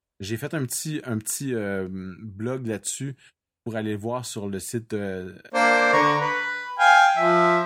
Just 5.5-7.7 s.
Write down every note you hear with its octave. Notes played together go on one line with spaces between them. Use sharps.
A#3 D4 C5
D3 A#5 C#6
B4
F5 G5 G#5
F3 E5